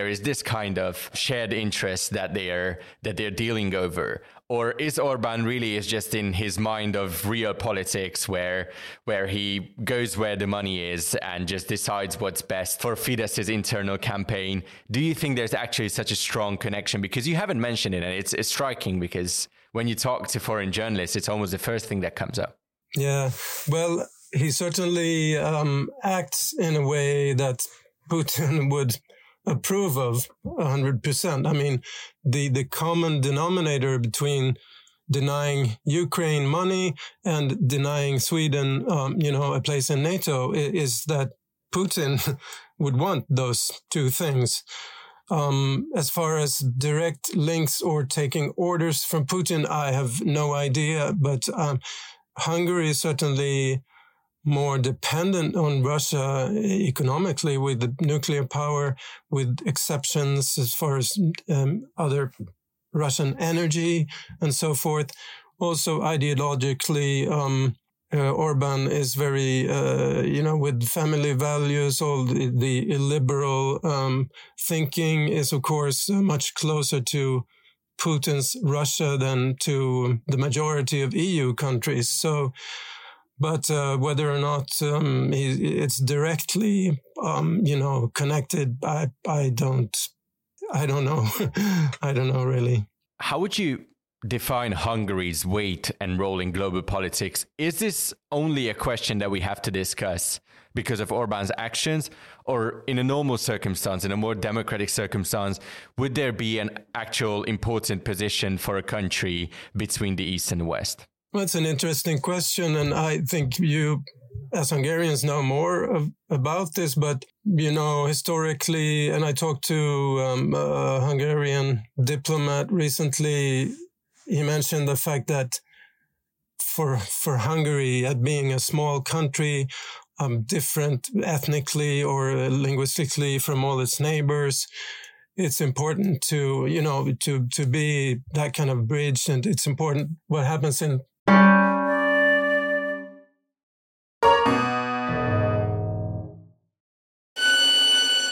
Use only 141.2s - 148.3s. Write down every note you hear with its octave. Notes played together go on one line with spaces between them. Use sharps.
G3 C#4 G4
D5
A#4 C#5 A#5 D6
B2
E1 A6 B6
G#2
F#6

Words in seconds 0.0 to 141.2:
there is this kind of shared interest that they are that they're dealing over? Or is Orban really is just in his mind of real politics where where he goes where the money is and just decides what's best for Fidesz's internal campaign? Do you think there's actually such a strong connection? Because you haven't mentioned it and it's, it's striking because when you talk to foreign journalists, it's almost the first thing that comes up. Yeah. Well, he certainly um, acts in a way that Putin would approve of 100%. I mean, the, the common denominator between denying Ukraine money and denying Sweden, um, you know, a place in NATO is, that Putin would want those two things. Um, as far as direct links or taking orders from Putin, I have no idea, but um, Hungary certainly more dependent on Russia economically with the nuclear power, with exceptions as far as um, other Russian energy and so forth. Also ideologically, um, uh, Orban is very, uh, you know, with family values, all the, the liberal um, thinking is, of course, much closer to Putin's Russia than to the majority of EU countries. So but uh, whether or not um, it's directly, um, you know, connected, I I don't, I don't know, I don't know really. How would you define Hungary's weight and role in global politics? Is this only a question that we have to discuss because of Orban's actions, or in a normal circumstance, in a more democratic circumstance, would there be an actual important position for a country between the East and West? That's an interesting question. And I think you, as Hungarians, know more of, about this. But, you know, historically, and I talked to um, a Hungarian diplomat recently, he mentioned the fact that for, for Hungary, at being a small country, um, different ethnically or linguistically from all its neighbors, it's important to, you know, to, to be that kind of bridge. And it's important what happens in